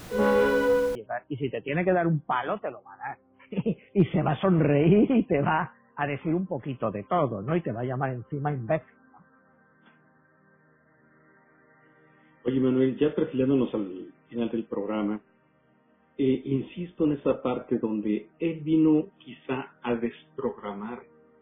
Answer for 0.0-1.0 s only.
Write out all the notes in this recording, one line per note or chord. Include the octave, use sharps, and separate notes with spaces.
G#3 C#4 B4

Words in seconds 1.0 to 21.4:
llegar. Y si te tiene que dar un palo, te lo va a dar. y se va a sonreír y te va a decir un poquito de todo, ¿no? Y te va a llamar encima imbécil. Oye, Manuel, ya perfilándonos al final del programa, eh, insisto en esa parte donde él vino quizá a desprogramar